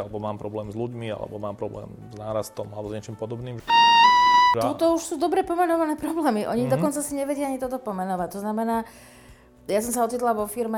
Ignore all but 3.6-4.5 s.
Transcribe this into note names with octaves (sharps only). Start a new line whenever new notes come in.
A#5
B5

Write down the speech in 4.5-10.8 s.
Že... Toto už sú dobre pomenované problémy. Oni mm-hmm. dokonca si nevedia ani toto pomenovať. To znamená, ja som sa ocitla vo firme,